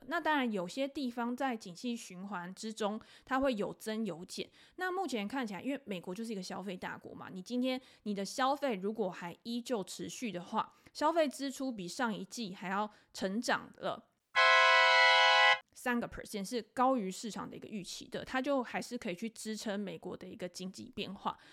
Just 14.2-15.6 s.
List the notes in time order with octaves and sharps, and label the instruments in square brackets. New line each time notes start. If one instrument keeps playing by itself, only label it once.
[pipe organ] C5 E5 F#5 G#5 B5 C6